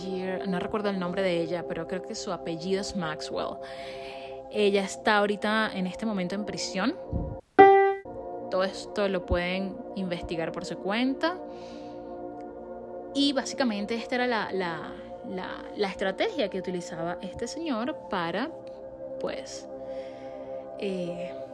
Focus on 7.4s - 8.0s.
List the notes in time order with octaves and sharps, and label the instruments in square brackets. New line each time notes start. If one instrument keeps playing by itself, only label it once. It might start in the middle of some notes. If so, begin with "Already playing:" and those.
[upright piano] G4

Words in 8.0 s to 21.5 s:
Todo esto lo pueden investigar por su cuenta. Y básicamente esta era la, estrategia que utilizaba este señor para, pues, eh,